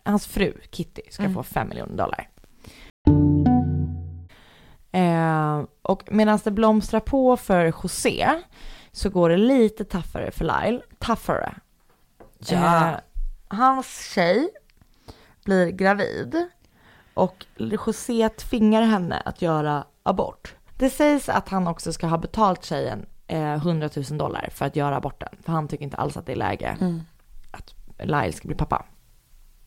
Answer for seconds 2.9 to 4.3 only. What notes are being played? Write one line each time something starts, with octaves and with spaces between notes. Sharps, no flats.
F2 D3 D4
B3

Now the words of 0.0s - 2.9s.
Hans fru Kitty ska Mm. få 5 miljoner dollar.